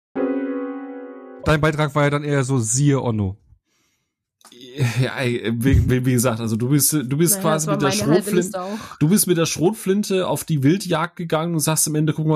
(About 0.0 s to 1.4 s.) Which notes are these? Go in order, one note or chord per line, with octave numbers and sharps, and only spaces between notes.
C4 C#4 F#4 G#4 B4 C5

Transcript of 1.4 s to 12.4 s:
dein Beitrag war ja dann eher so siehe Onno ja, wie, wie, gesagt, also du bist, du bist naja, quasi mit der Schrotflinte, du bist mit der Schrotflinte auf die Wildjagd gegangen und sagst am Ende, guck mal,